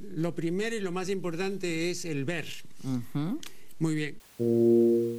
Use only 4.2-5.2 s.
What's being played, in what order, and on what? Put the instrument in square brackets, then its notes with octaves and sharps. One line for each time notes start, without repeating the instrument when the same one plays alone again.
[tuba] A#2